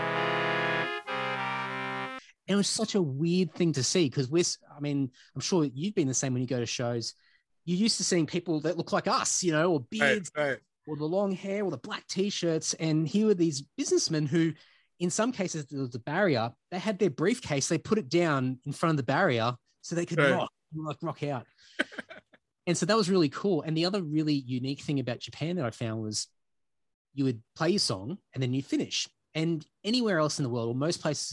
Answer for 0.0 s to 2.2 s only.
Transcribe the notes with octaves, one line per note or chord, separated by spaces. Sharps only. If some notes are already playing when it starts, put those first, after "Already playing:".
Already playing: C3 E3 G#3
F4 G#4
C3 G3 G#4 C5
G4 A#4
C4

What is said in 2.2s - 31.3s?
And it was such a weird thing to see because we're, I mean, I'm sure you've been the same when you go to shows. You're used to seeing people that look like us, you know, or beards, right, right. or the long hair, or the black t shirts. And here were these businessmen who, in some cases, there was a barrier. They had their briefcase, they put it down in front of the barrier so they could right. rock, like rock out. and so that was really cool. And the other really unique thing about Japan that I found was you would play your song and then you finish. And anywhere else in the world, or most places